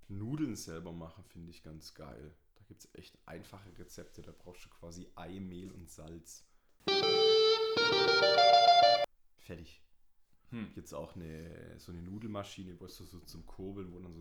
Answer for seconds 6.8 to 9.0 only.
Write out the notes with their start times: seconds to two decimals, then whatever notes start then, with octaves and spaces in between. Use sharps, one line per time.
6.88 G4
7.03 A4
7.77 A#4
7.92 G4
8.08 A#4
8.22 D5
8.38 F5
8.53 F5
8.68 F5
8.83 D5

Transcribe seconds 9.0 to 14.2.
Fertig. Hm. Jetzt auch eine, so eine Nudelmaschine, wo es so, so zum Kurbeln, wo dann so